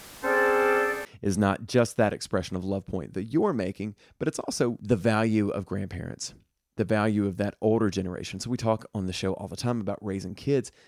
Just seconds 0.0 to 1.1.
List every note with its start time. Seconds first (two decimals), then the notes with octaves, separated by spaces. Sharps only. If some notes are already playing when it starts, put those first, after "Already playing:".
0.24 C4 C#4 G#4 A4 C5 D5